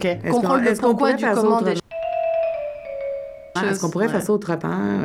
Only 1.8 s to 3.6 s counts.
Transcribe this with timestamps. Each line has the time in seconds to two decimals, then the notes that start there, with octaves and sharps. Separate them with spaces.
1.91 E5
2.03 F5
2.13 E5
2.23 E5
2.34 E5
2.43 D#5
2.54 D5
2.85 C#5
3.01 C#5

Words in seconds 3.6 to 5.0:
Est-ce qu'on pourrait Ouais. faire ça autrement?